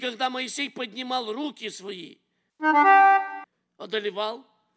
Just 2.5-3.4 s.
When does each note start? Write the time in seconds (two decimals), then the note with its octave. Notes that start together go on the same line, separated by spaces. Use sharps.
2.62 D#4
2.73 D4
2.84 G4